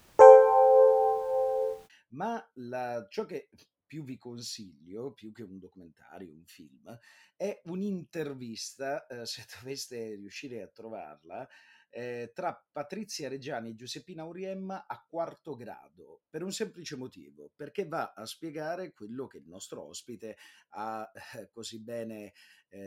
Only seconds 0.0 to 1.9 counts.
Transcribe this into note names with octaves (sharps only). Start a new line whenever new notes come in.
A4 C5 G5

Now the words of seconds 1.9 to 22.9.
ma la, ciò che più vi consiglio, più che un documentario, un film, è un'intervista, eh, se doveste riuscire a trovarla, eh, tra Patrizia Reggiani e Giuseppina Uriemma a quarto grado, per un semplice motivo, perché va a spiegare quello che il nostro ospite ha eh, così bene eh,